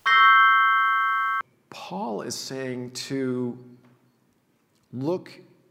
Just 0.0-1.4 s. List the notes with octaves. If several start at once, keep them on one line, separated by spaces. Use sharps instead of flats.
C#6 E6 G6 A#6 C7 G7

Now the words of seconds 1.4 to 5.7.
Paul is saying to look